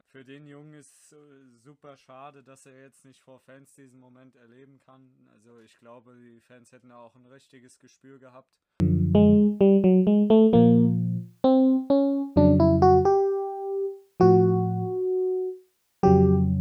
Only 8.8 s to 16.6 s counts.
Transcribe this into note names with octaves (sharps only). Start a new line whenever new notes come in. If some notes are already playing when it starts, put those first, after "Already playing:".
Already playing: F#2 D3 F3
G#3
G3
F#3
G#3
A3
A#2 F3 A#3
C4
C#4
F2 C#3 F#3 D4
E4
F#4
G4
A2 F3 F#4
F2 C#3 F#3 G4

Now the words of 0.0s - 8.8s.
Für den Jungen ist äh, super schade, dass er jetzt nicht vor Fans diesen Moment erleben kann. Also ich glaube, die Fans hätten auch ein richtiges Gespür gehabt